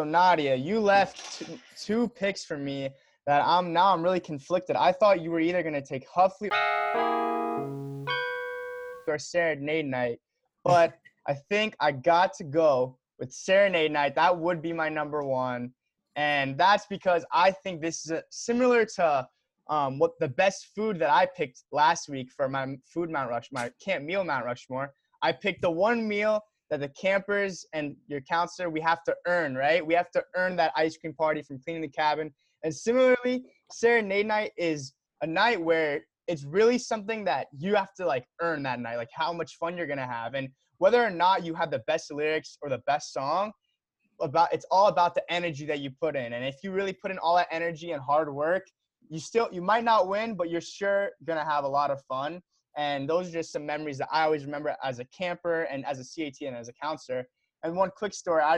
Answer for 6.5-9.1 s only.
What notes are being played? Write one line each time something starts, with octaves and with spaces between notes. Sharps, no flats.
G#4 D#5 F5 F#5 D#6 E6
A#3 E4 G4 G#4
C#3
B4 C#6 G6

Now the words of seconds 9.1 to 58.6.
or Serenade Night, but I think I got to go with Serenade Night. That would be my number one, and that's because I think this is a, similar to um, what the best food that I picked last week for my food Mount Rush, my camp meal Mount Rushmore. I picked the one meal that the campers and your counselor we have to earn, right? We have to earn that ice cream party from cleaning the cabin. And similarly, Serenade Night is a night where it's really something that you have to like earn that night, like how much fun you're gonna have, and whether or not you have the best lyrics or the best song. About it's all about the energy that you put in, and if you really put in all that energy and hard work, you still you might not win, but you're sure gonna have a lot of fun. And those are just some memories that I always remember as a camper and as a CAT and as a counselor. And one quick story I